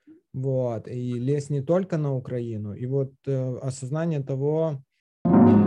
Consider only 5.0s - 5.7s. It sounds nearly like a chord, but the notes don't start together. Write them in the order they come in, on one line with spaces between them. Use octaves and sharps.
F3 F#3 G#2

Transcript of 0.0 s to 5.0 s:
Вот, и лезть не только на Украину. И вот э, осознание того,